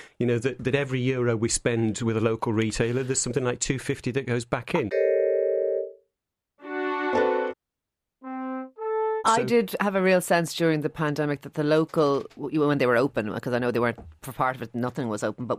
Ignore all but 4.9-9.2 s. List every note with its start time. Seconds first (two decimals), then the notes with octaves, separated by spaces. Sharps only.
4.91 G4 A4 A#4 C5 C#5 D#5
6.63 D4 F#4
7.13 C4 A4 B4
8.24 C4
8.79 A4